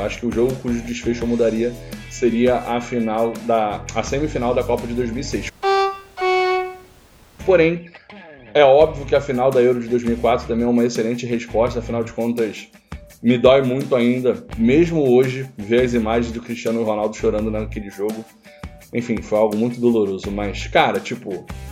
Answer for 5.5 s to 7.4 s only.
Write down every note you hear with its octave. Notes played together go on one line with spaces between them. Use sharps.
G4
F#4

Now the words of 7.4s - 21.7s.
Porém, é óbvio que a final da Euro de 2004 também é uma excelente resposta, afinal de contas, me dói muito ainda, mesmo hoje, ver as imagens do Cristiano Ronaldo chorando naquele jogo. Enfim, foi algo muito doloroso, mas cara, tipo,